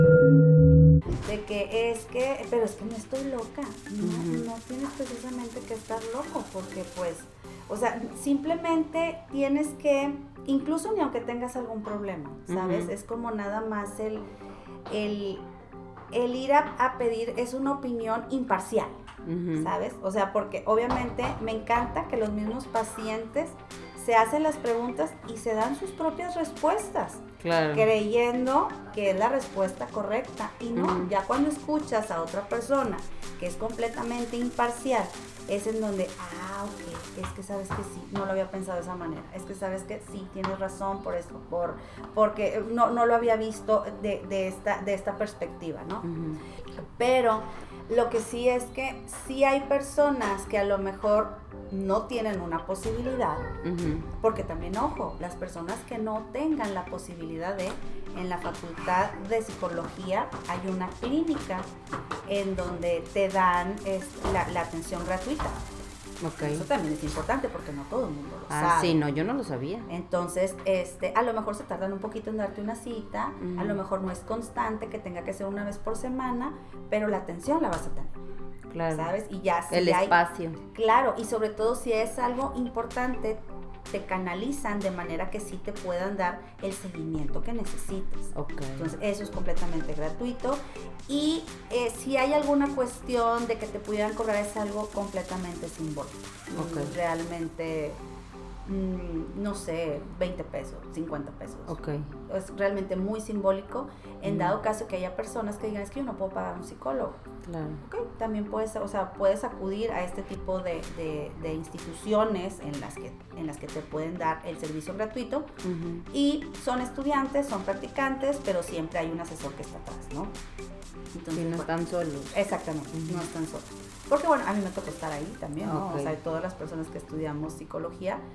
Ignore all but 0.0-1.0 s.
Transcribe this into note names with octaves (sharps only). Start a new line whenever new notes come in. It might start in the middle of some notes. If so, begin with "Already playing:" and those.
Already playing: D#3 B4
C#4
D#2